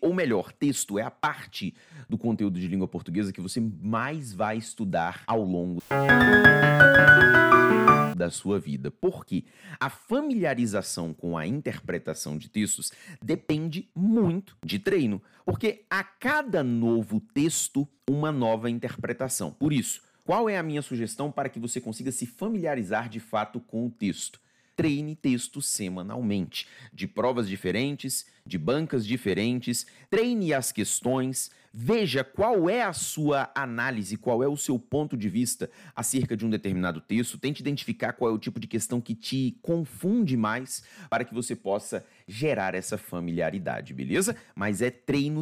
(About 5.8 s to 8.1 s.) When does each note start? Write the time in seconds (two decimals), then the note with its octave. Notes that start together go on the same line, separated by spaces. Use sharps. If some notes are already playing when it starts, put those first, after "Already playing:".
5.91 C#3
6.09 B3 G#6
6.21 A6
6.27 G#3
6.33 G#6
6.44 D3 G#6
6.62 D3
6.80 C#4 F#6
6.94 D3 G#6
7.08 F#6
7.17 B2 G#6
7.34 E4 F#6
7.52 B2 D6
7.70 A3
7.88 D3 D6